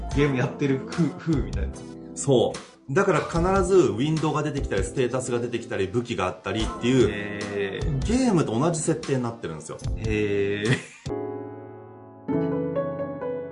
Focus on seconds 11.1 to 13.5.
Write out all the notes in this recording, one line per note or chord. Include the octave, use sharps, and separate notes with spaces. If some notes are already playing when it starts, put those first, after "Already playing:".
Already playing: A2 C#4 E4 F#4 G#4
F#2 C#3 E3 A4
B4
C#5
C#5
B4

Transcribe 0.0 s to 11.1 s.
ゲームやってる風みたいな。そう。だから必ずウィンドウが出てきたりステータスが出てきたり武器があったりっていうゲームと同じ設定になってるんですよ。へえ